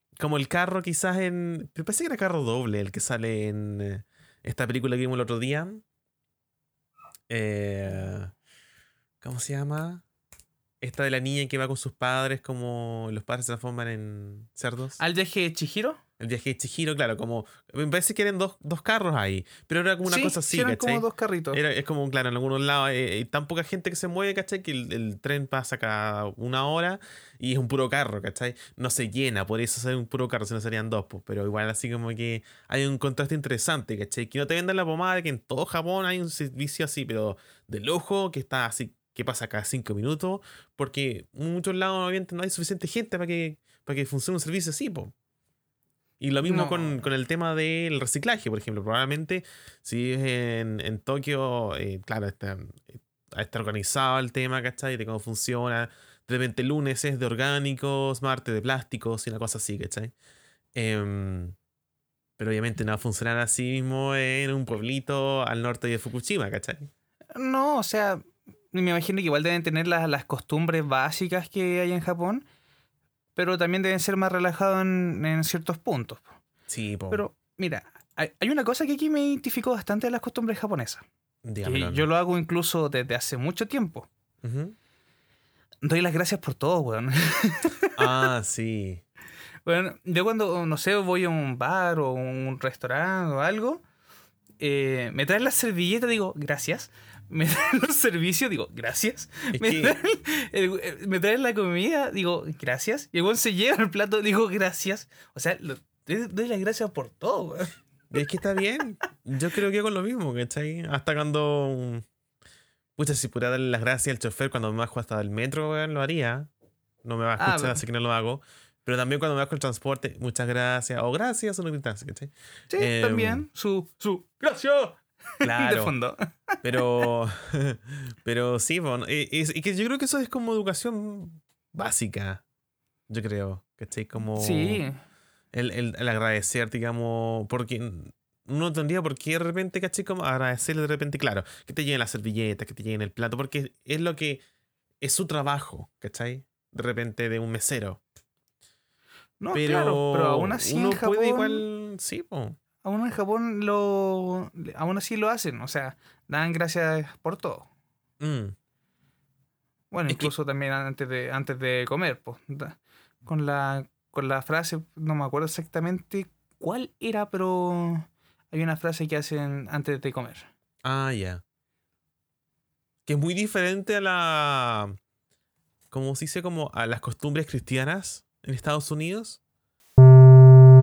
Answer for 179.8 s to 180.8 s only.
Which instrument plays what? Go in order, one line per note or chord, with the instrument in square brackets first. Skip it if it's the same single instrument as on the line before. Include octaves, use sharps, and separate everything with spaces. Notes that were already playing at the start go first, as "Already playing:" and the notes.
[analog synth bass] C3